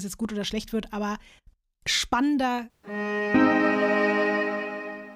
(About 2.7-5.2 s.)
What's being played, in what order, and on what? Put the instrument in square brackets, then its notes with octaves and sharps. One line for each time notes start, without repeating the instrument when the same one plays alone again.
[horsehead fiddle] G#3 D#5
[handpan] C4 [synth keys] D#4 G5 E6